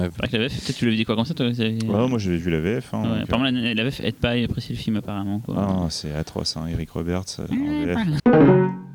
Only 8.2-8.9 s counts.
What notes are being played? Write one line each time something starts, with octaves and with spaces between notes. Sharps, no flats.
B3
D#3
C#3
F#3